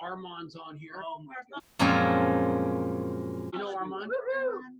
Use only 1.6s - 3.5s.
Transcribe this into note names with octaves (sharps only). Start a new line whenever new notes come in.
F#2 A#2 F3 G#3 C4 C#4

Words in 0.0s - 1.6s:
Armand's on here. Oh my God.